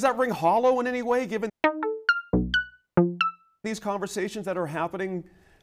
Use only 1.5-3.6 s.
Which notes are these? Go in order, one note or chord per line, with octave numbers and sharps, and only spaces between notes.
D#4
A4
F6
B1
F#6
F3
E6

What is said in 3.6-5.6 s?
these conversations that are happening